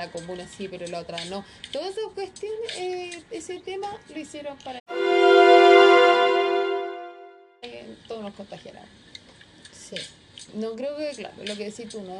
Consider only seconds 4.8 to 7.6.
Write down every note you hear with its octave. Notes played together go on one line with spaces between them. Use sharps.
F4 G4 B4 F5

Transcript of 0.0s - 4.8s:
la comuna sí, pero la otra no. Todas esas cuestiones, eh, ese tema lo hicieron para